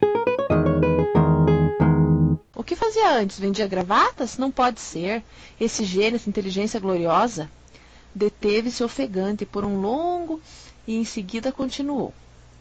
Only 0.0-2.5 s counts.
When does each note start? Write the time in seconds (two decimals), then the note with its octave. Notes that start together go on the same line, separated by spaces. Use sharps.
0.03 G#4
0.15 A#4
0.27 B4
0.39 C#5
0.50 E2 D#3 G#3 D#5
0.66 C#5
0.83 B4
0.99 G#4
1.15 E2 D#3 G#3 A#4
1.47 G#4
1.80 E2 D#3 G#3